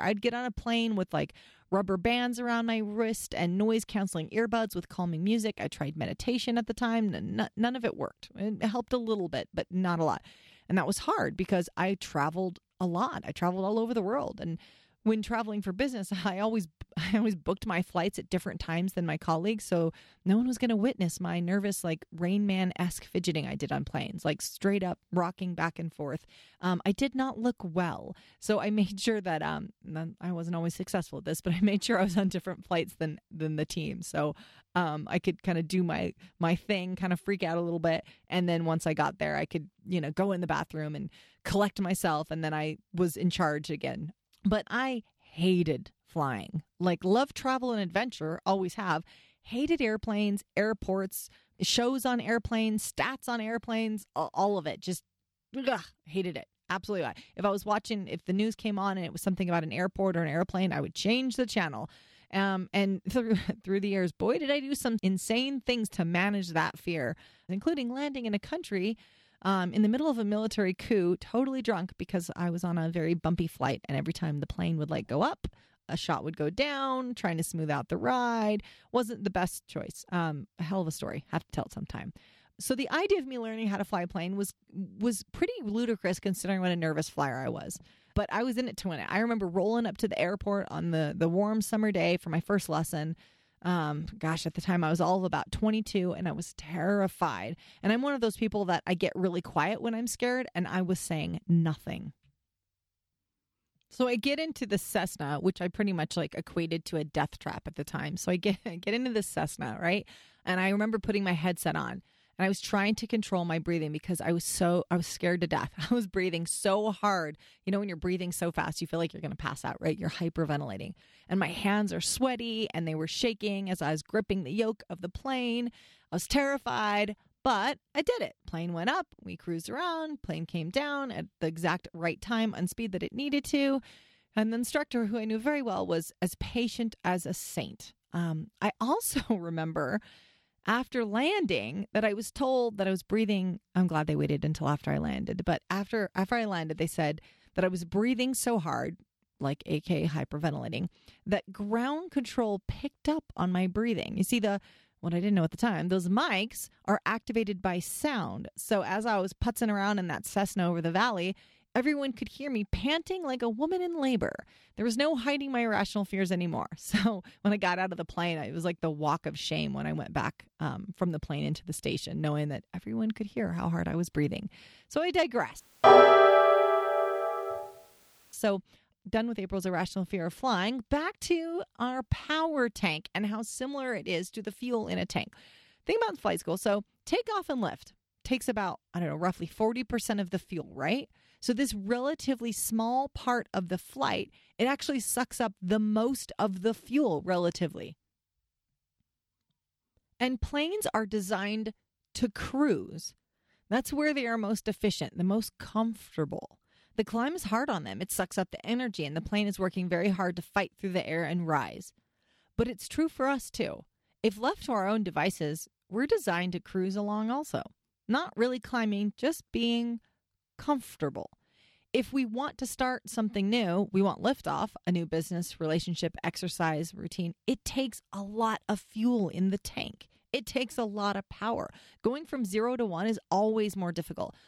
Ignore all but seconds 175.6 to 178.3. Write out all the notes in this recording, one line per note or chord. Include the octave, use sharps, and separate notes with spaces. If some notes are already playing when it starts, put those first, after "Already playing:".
G4 G#4 A#4 D5 E5 G5